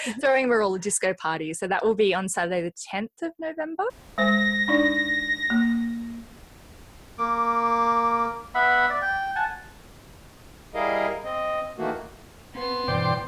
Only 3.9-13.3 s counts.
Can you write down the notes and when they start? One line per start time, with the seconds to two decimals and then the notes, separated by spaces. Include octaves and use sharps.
4.18 G#3 C5 A#6
4.68 D4 D#4 D5
5.50 A#3
7.18 A#3 D6
8.55 B3 E5 F#5 B5
8.90 D5
9.02 G5
9.36 F#5 G#5 A5
10.74 G3 E4 G#4 A#4 D#5 F5
11.24 C4 D#5
11.78 D#3 E3 A3 A#3 F#4
12.55 B3 C4 C6
12.88 G2 B2 E3 C5 D5 G5